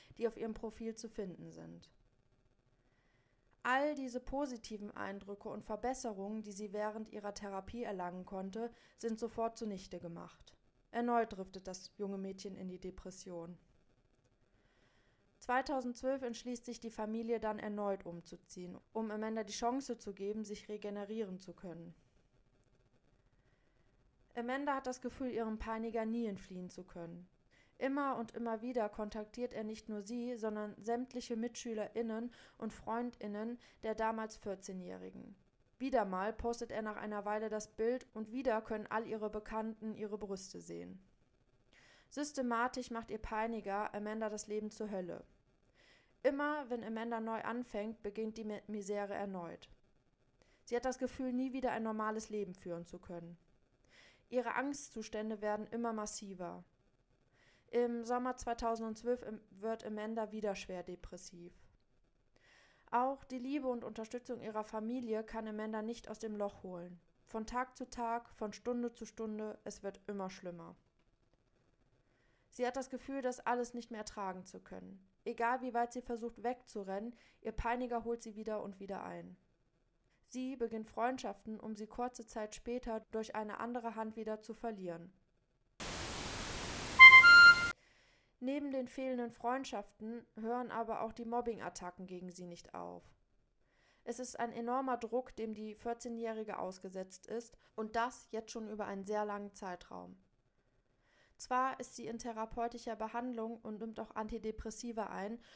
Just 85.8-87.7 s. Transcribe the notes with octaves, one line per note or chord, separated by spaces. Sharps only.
C6
C6
F6